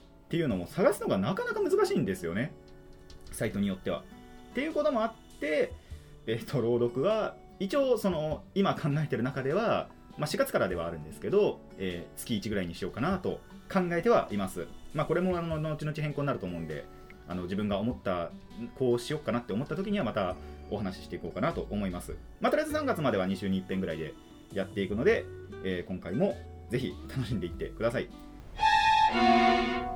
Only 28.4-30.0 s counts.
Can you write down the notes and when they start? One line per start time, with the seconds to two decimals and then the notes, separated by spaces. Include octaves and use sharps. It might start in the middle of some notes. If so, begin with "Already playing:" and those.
28.59 G#5 A5 A#6
29.11 A#3 B3 F4 F#4 F5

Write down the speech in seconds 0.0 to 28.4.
ていうのも探すのがなかなか難しいんですよね。サイトによっては。っていうこともあって、えっ、と、朗読は、一応、その、今考えてる中では、まあ、4月からではあるんですけど、えー、月1ぐらいにしようかなと 考えてはいます。まあ、これもあの後々変更になると思うんで、あの自分が思った、こうしようかなって思った時にはまたお話ししていこうかなと思います。まあ、とりあえず3月までは2週に1遍ぐらいで やっていくので、えー、今回もぜひ楽しんでいってください。